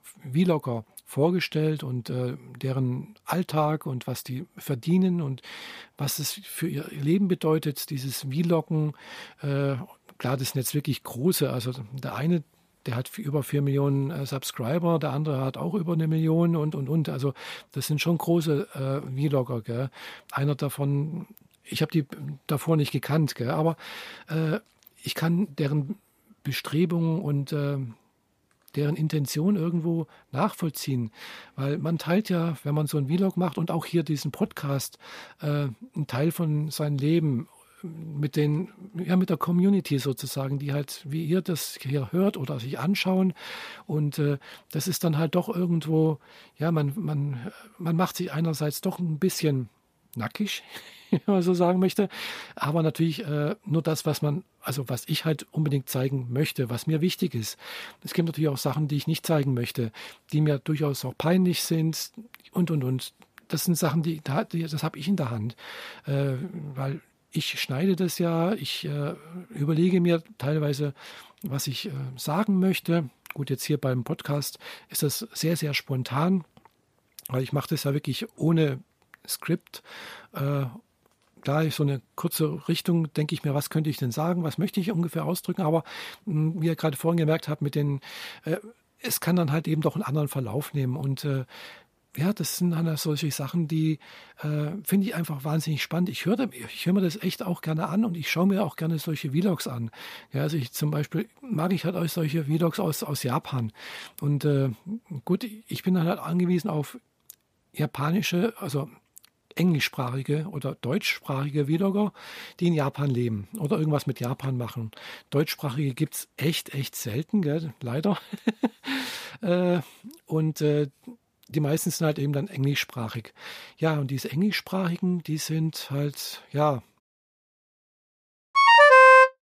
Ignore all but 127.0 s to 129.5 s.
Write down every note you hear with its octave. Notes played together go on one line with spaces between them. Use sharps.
C#6
A#5
D5
C5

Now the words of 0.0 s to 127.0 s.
Vlogger vorgestellt und äh, deren Alltag und was die verdienen und was es für ihr Leben bedeutet, dieses Vloggen. Äh, klar, das sind jetzt wirklich große. Also der eine, der hat über vier Millionen äh, Subscriber, der andere hat auch über eine Million und und und. Also das sind schon große äh, Vlogger. Gell? Einer davon, ich habe die davor nicht gekannt, gell? aber äh, ich kann deren Bestrebungen und äh, deren Intention irgendwo nachvollziehen. Weil man teilt ja, wenn man so ein Vlog macht und auch hier diesen Podcast, äh, einen Teil von seinem Leben mit den, ja, mit der Community sozusagen, die halt, wie ihr das hier hört oder sich anschauen. Und äh, das ist dann halt doch irgendwo, ja, man, man, man macht sich einerseits doch ein bisschen nackig, wenn man so sagen möchte. Aber natürlich äh, nur das, was man, also was ich halt unbedingt zeigen möchte, was mir wichtig ist. Es gibt natürlich auch Sachen, die ich nicht zeigen möchte, die mir durchaus auch peinlich sind und und und. Das sind Sachen, die, das habe ich in der Hand, äh, weil ich schneide das ja, ich äh, überlege mir teilweise, was ich äh, sagen möchte. Gut, jetzt hier beim Podcast ist das sehr, sehr spontan, weil ich mache das ja wirklich ohne Skript. Äh, klar, ich so eine kurze Richtung, denke ich mir, was könnte ich denn sagen, was möchte ich ungefähr ausdrücken, aber mh, hm, wie ihr gerade vorhin gemerkt habt, mit den, äh, es kann dann halt eben doch einen anderen Verlauf nehmen und äh, ja, das sind dann solche Sachen, die äh, finde ich einfach wahnsinnig spannend. Ich höre ich hör mir das echt auch gerne an und ich schaue mir auch gerne solche Vlogs an. Ja, also ich zum Beispiel mag ich halt auch solche Vlogs aus, aus Japan. Und äh, gut, ich bin dann halt angewiesen auf japanische, also englischsprachige oder deutschsprachige Vlogger, die in Japan leben oder irgendwas mit Japan machen. Deutschsprachige gibt's echt, echt selten, gell? leider. äh, und äh, die meisten sind halt eben dann englischsprachig. Ja, und diese englischsprachigen, die sind halt, ja,